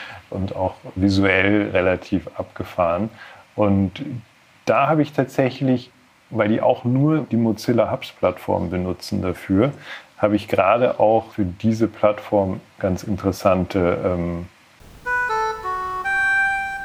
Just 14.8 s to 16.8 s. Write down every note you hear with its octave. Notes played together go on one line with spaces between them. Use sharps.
B4
A4
F#4
G5